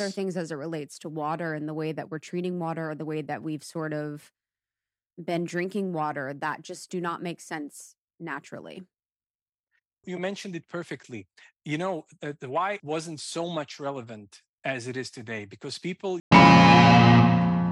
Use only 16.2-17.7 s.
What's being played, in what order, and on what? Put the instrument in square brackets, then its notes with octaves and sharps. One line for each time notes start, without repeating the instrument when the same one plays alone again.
[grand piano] F2 G#3 C#7 [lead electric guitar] A#2 [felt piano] C#3 B5